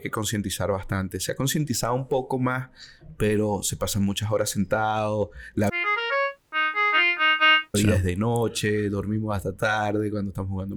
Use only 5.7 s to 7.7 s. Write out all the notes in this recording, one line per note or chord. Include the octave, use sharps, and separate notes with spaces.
F4
G#4
A#4
C#5
D#4
G#4
D#4
F4
D#4
D#4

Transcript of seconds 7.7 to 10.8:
vida es de noche, dormimos hasta tarde cuando estamos jugando